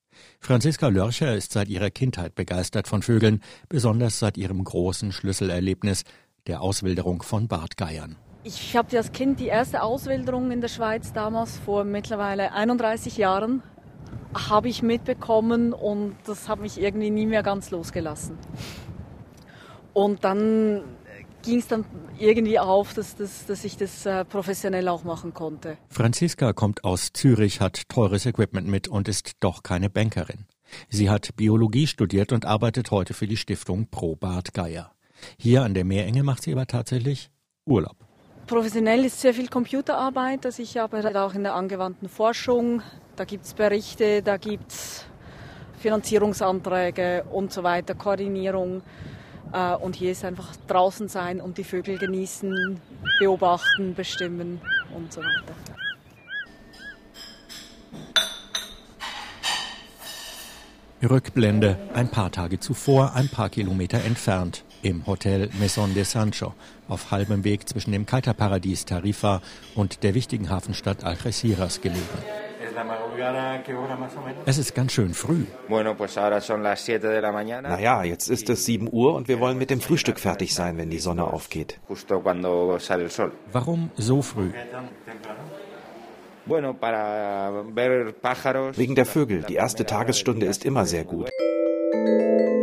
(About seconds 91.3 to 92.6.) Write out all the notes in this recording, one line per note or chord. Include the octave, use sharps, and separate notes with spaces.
C5
E4 B4 D5
E4
A3 A4 C5
G#4 B4
A3 C5 E5
B4
C4 A4